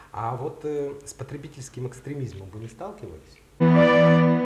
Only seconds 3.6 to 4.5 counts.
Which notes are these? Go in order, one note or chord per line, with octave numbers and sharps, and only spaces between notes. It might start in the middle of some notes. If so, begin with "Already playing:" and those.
Already playing: E3 B3
D5